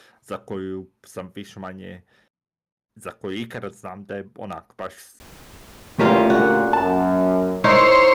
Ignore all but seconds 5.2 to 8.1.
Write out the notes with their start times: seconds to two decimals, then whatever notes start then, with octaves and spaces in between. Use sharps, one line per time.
5.99 E2 A3 A#3 C#4 F4 G4 A#4
6.30 A#2 D3 F#4
6.73 F#2 A5
7.64 D#4 E4 A#4 C5 C#5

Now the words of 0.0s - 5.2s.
za koju sam više manje, za koju ikada znam da je onak baš